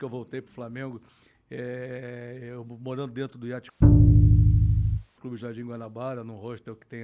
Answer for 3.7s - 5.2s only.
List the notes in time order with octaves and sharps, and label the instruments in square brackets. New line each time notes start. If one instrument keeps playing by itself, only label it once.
[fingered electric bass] D#1 G#1 D4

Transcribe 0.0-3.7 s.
que eu voltei para o Flamengo, é, eu morando dentro do Yacht